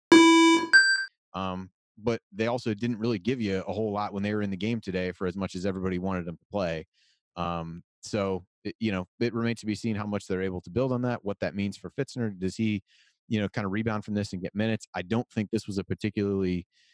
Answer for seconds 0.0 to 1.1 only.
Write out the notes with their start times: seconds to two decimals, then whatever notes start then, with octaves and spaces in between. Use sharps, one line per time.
0.12 E4
0.73 G6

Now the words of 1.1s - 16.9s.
Um, but they also didn't really give you a whole lot when they were in the game today for as much as everybody wanted them to play. Um, so, it, you know, it remains to be seen how much they're able to build on that, what that means for Fitzner. Does he, you know, kind of rebound from this and get minutes? I don't think this was a particularly,